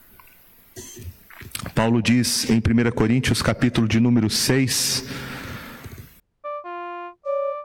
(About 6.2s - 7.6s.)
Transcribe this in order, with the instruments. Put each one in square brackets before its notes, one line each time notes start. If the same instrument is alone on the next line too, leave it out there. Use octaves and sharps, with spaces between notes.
[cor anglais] D5
F4
[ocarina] C#5 [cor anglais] D5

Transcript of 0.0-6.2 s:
Paulo diz em 1 Coríntios, capítulo de número 6,